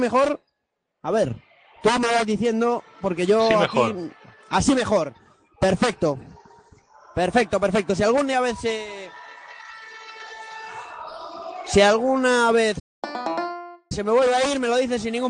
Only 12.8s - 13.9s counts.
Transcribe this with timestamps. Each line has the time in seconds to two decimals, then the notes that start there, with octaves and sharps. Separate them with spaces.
13.04 D4
13.15 B3
13.26 E3
13.37 F4